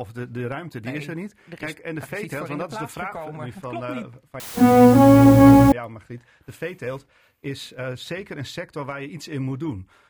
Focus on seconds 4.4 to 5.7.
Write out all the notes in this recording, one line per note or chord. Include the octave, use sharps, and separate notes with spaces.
B1 A#2 B3
C#4
C#4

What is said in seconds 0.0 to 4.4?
Of de, de ruimte, die Nee, is er niet. er is- Kijk, en de veeteelt, want dat is de vraag van, van, eh, van